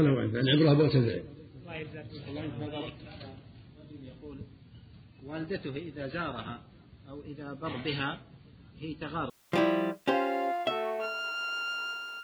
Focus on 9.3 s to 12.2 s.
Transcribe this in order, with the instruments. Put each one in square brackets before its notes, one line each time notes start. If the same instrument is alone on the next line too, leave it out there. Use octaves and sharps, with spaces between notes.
[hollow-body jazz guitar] F3 G3 E4
[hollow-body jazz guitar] C#4 G4 C5 [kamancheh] F4 F5
[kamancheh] A3 F#4 [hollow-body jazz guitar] E5
[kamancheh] F6